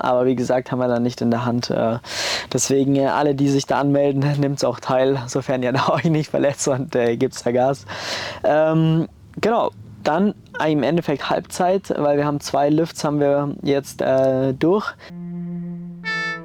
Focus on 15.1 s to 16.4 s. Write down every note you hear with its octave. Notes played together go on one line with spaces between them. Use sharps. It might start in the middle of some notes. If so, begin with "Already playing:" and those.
Already playing: F3
E3 A4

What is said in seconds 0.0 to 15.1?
Aber wie gesagt, haben wir dann nicht in der Hand. Äh, deswegen äh, alle, die sich da anmelden, nimmt es auch teil, sofern ihr da euch nicht verletzt und äh, gibt da Gas. Ähm, genau, dann im Endeffekt Halbzeit, weil wir haben zwei Lifts haben wir jetzt äh, durch.